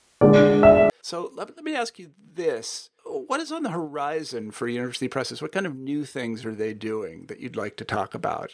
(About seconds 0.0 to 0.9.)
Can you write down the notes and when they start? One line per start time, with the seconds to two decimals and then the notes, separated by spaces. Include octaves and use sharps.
0.21 D3 G#3 D4 D5
0.63 E5